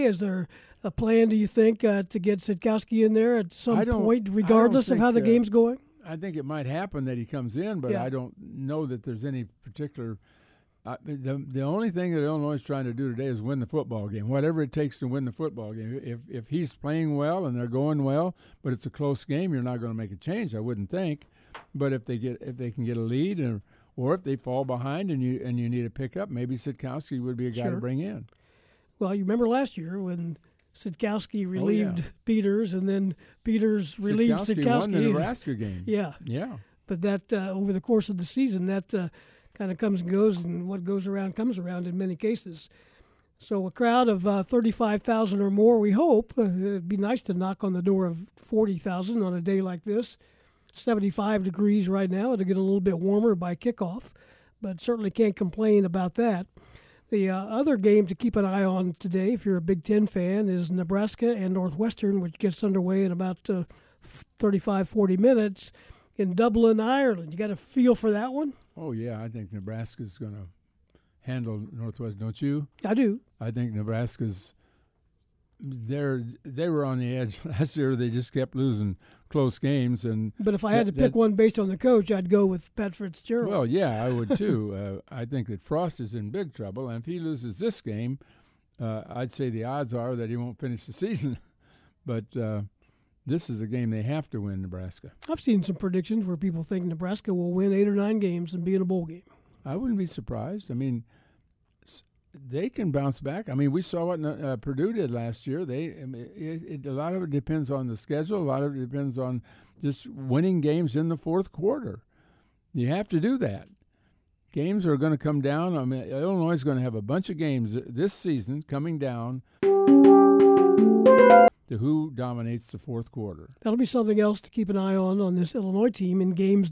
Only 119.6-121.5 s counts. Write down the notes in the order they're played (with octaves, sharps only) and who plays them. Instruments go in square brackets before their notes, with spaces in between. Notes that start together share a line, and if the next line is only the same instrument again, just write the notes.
[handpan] G4
C#4
G4
G4
F#4
A3
C5
B4
F5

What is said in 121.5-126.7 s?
to who dominates the fourth quarter. That'll be something else to keep an eye on on this Illinois team in games